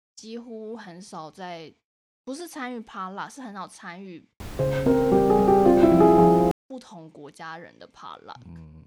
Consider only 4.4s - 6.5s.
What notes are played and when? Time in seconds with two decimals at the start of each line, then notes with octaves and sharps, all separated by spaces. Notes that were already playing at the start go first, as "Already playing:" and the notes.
4.59 C#3 C5
4.86 C4 A#4
5.12 G3 G4
5.30 G#4
5.39 G3
5.48 G4
5.65 C4 F4
5.83 E4
5.92 F3
6.00 G#4
6.18 F3 G#4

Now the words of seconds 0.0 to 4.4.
几乎很少在，不是参与 potluck，是很少参与